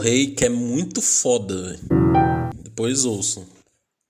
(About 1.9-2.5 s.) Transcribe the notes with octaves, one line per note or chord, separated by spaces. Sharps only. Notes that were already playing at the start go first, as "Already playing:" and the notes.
Already playing: E1 E2 C#3 F#3
G5